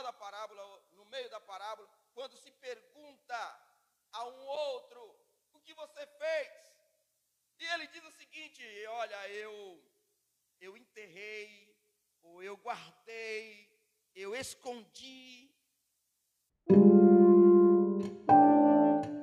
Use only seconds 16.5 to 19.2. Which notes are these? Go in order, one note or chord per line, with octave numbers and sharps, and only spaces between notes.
G3 G#3 F4
A1 A3 D4 G5